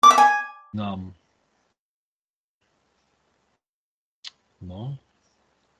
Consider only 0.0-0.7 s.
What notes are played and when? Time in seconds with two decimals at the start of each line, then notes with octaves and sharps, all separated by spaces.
0.03 D6
0.10 E5
0.18 G#5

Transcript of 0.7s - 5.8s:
nám no